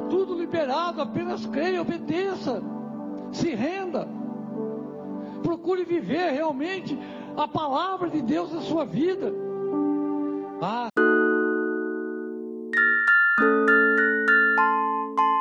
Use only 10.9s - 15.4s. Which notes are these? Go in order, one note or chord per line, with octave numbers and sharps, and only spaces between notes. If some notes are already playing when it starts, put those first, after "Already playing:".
A#3 D#4 F#4 A4 D#6 F#6
A#6
F6 A6
F6 A6
A3 C#4 A4 D#6 F#6
F6 A6
F#6 A#6
F6 A6
A5 C6
A5 C6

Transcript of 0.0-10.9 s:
tudo liberado, apenas creia, obedeça, se renda. Procure viver realmente a palavra de Deus na sua vida. Ah,